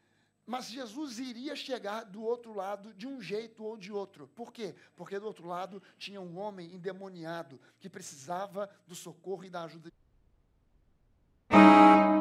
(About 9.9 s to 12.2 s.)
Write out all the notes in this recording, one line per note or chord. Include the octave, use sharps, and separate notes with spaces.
G3 C#4 D#4 E4 G#4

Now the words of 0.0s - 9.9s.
mas Jesus iria chegar do outro lado de um jeito ou de outro. Por quê? Porque do outro lado tinha um homem endemoniado que precisava do socorro e da ajuda